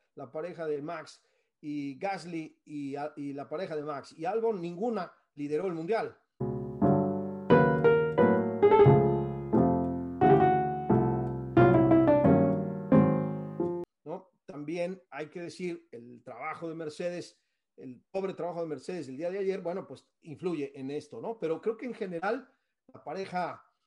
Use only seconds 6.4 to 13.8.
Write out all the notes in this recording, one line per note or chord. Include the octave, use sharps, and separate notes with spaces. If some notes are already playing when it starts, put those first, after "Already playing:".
Already playing: C#2 B2 G#3
G2 D3 F#3
D#2 C#3 F#3 A#3 B4
A#4
A2 F#3 A#3 B4
G#4
A4
G#4
C#2 C#3 F3 A3
F2 C3 F3 A3
D2 C#3 E3 F#4
G4
F#4
C2 C3 F3 A3
C2 A#2 F#3 F4
E4
E4
D4
G2 D#3 F#3 A#3 C#4
G#2 D#3 F#3 C4
F3